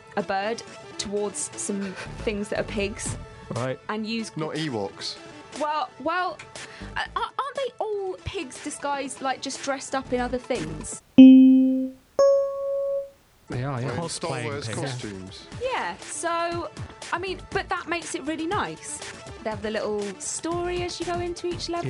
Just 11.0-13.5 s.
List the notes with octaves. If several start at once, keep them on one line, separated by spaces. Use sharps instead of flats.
C4
C#5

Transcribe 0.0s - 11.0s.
a bird towards some things that are pigs Right. and use. Not Ewoks. Well, well, Uh, aren't they all pigs disguised, like just dressed up in other things?